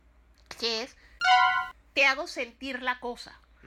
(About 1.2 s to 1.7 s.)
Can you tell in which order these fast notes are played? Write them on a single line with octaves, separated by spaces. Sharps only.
F6 F#5 C6 B5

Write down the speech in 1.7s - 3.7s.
te hago sentir la cosa